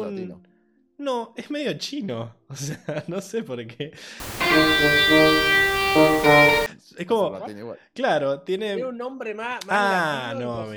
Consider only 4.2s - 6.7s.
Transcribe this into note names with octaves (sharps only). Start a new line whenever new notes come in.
F4
D#3 G4
D3
D#3
D#3
D3 A#4
A#4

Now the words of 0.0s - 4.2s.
latino? No, es medio chino. O sea, no sé por qué.